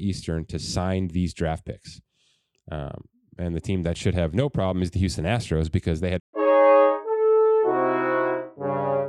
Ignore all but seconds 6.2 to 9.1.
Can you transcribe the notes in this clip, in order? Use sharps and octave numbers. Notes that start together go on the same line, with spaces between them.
D#4 G#4 C#5
A4
C3 D#4 E4 F#4
G2 C#3